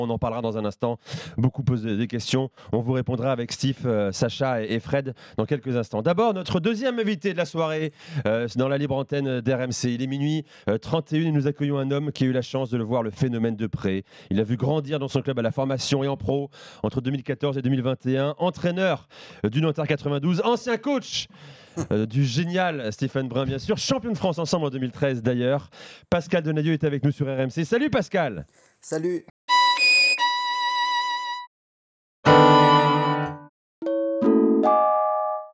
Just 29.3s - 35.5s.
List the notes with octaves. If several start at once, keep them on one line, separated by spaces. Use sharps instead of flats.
B5
D#7
B5
D3 D#3 B3 D4 B5
E4 C#5
A3 A#3 C#4 E4 F#4 A4
D#5 F#5 G#5 D6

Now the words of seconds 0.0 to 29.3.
On en parlera dans un instant. Beaucoup posent des questions. On vous répondra avec Steve, euh, Sacha et, et Fred dans quelques instants. D'abord, notre deuxième invité de la soirée euh, dans la libre antenne d'RMC. Il est minuit euh, 31 et nous accueillons un homme qui a eu la chance de le voir le phénomène de près. Il a vu grandir dans son club à la formation et en pro entre 2014 et 2021. Entraîneur euh, du Nanterre 92, ancien coach euh, du génial Stéphane Brun, bien sûr. Champion de France ensemble en 2013 d'ailleurs. Pascal Donadieu est avec nous sur RMC. Salut Pascal Salut.